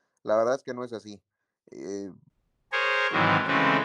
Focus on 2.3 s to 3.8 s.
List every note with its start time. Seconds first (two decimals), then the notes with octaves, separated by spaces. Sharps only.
2.72 G#4 A#4 C5 C#5
3.12 G#2 C3 D#3 E3 F#3
3.47 C#3 E3 G#3 A3 C4 C#4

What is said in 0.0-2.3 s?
La verdad es que no es así. Eh,